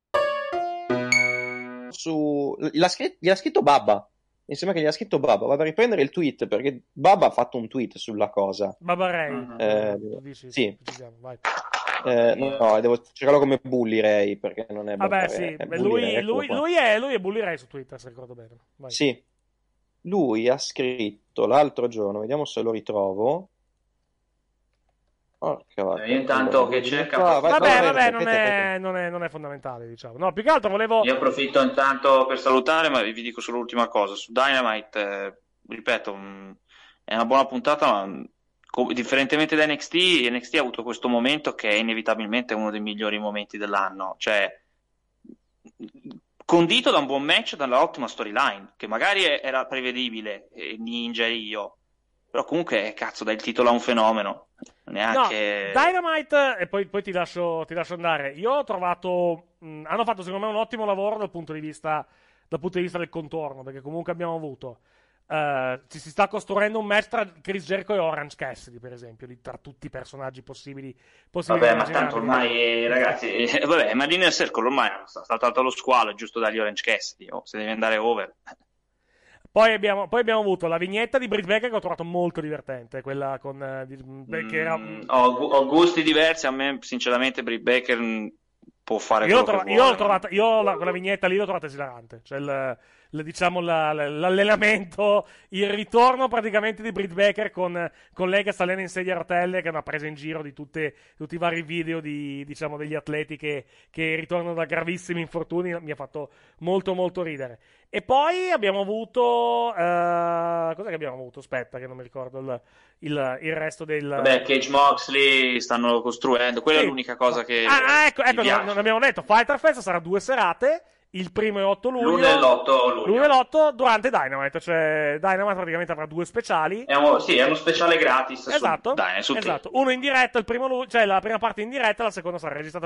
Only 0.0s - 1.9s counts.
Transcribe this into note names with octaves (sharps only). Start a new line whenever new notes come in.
C#5 D5
F4
B2
C#7